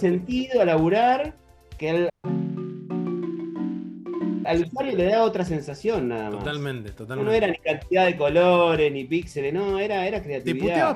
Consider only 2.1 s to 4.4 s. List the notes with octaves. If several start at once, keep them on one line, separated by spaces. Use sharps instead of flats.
D3 F3 A3 C4 F#4
F#4
F3 A#3 D4 F#4
F4
E4
E4
F#3 A#3 C#4 D#4
F4
E4
F#3 A3 D4 D#4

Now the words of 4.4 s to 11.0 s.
al usuario le da otra sensación nada más. Totalmente, totalmente. no era ni cantidad de colores, ni píxeles, no, era, era Te creatividad. puteabas,